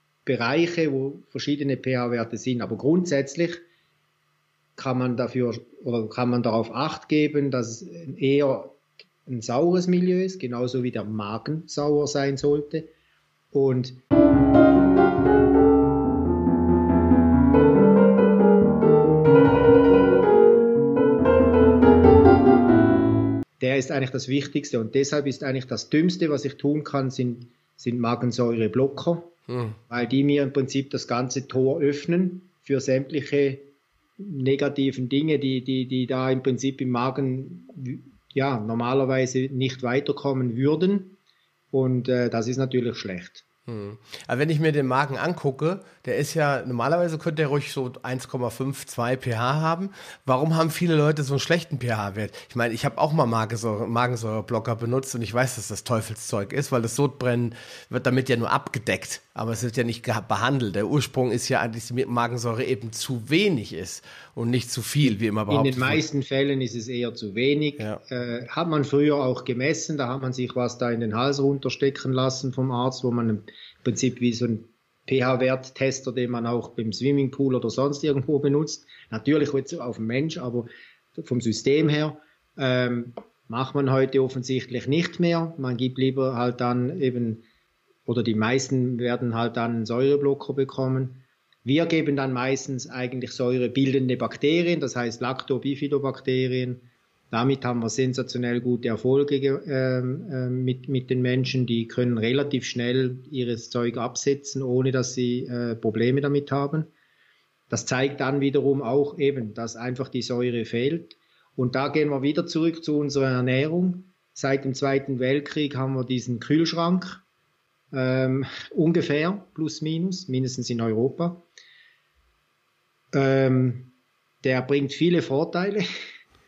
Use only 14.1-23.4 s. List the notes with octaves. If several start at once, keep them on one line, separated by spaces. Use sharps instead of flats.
C#2 D4 E4
C#2
C#2 D#4 F4
F#3
F#3 F4 G4
C#2
F#4 G#4
C#2
G4 A4
C#2
C#3
E2
F3
E2
F3
E2
E2
C#3
D#3 A4 B4
G3 A4 B4
G3 A#4 C5
G3 A4 B4
G3 G#4 A#4
D#2
D#3 G4 A4
D#3
C#3 A#4
B4
C#2 A#4
B4
C#2 A#4
B4
A#4
F#3 B4
A#4
F#3 B4
G#4 A#4
A#3
A#3
C#3
B2 A4 B4
E2
A#4 C5
E2
A4 B4
B2
E2 G#4 A#4
F#1 G4 A4
B2 F4 G4
B2 F4 G4
A1 E4 F#4
A1
A1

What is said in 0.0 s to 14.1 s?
Bereiche, wo verschiedene pH-Werte sind, aber grundsätzlich kann man dafür oder kann man darauf acht geben, dass es eher ein saures Milieu ist, genauso wie der Magen sauer sein sollte. Und